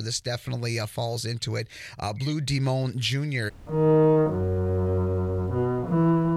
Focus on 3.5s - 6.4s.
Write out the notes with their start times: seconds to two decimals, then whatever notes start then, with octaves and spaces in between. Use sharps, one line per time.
3.71 D#3
4.31 F#2
5.53 B2
5.87 E3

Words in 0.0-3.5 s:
This definitely falls into it. Blue Demon Jr.